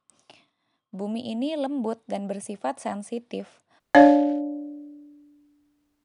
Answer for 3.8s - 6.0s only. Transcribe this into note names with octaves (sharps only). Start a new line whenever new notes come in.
D4 C#5 D5 F5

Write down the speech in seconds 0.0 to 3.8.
Bumi ini lembut dan bersifat sensitif,